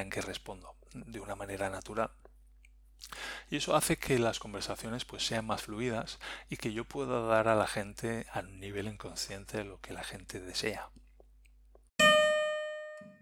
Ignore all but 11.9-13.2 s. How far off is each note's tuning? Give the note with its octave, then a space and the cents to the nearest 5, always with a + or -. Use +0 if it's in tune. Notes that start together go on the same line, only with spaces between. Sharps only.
D#5 -35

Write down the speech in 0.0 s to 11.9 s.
en que respondo, de una manera natural. Y eso hace que las conversaciones pues sean más fluidas y que yo pueda dar a la gente a un nivel inconsciente lo que la gente desea.